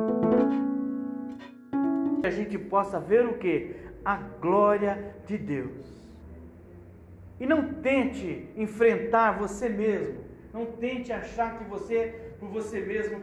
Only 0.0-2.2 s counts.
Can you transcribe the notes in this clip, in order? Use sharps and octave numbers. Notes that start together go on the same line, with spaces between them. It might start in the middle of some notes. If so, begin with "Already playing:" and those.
Already playing: A3
B3
A3
B3
C#4
C#4
E4
D4